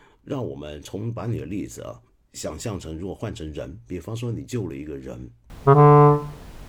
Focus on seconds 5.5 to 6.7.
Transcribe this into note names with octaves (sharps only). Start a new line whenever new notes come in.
C#3
D3